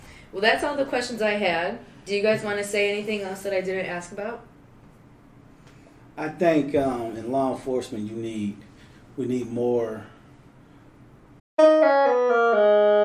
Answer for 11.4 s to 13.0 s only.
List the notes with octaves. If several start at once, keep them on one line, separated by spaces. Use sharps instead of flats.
D#4
C#4
B3
A#3
G#3